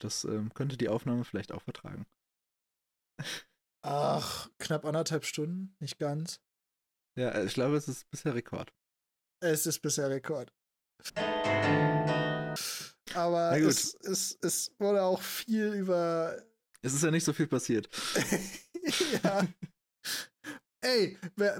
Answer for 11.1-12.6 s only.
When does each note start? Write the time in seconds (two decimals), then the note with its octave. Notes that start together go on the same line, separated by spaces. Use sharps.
11.16 G#3 A3 B3 D#4
11.44 G#2 C3 E4 F#4 F#5 C6
11.62 D3 D#3 F3 A3 B3
12.07 D#4 F#4 B4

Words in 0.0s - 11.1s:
das ähm, könnte die Aufnahme vielleicht auch vertragen. Ach, knapp anderthalb Stunden, nicht ganz. Ja, äh, ich glaube, es ist bisher Rekord. Es ist bisher Rekord.